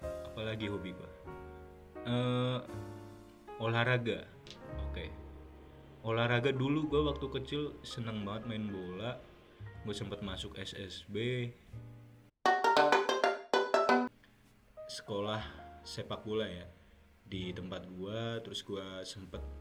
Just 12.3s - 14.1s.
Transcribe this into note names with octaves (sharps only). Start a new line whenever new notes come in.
F#4
A#4
D3
B4
C5
F5
B4
E5
B3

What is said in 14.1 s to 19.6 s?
sekolah sepak bola ya. Di tempat gue terus gue sempet